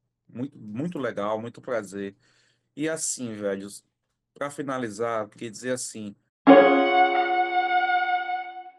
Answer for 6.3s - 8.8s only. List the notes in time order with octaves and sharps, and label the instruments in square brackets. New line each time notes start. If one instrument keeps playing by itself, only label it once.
[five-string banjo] C#4 F4 G#4 C#5 [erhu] F#5
[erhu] F#5